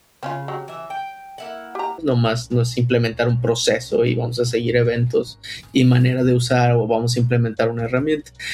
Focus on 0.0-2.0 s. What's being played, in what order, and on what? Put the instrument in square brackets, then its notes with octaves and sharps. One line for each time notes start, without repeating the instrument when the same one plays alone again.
[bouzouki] C#3 [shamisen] C4 C#4 F4
[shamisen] F#3 G4
[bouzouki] E3 E5
G5
A#3 E4 F#5
[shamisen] G4 A#5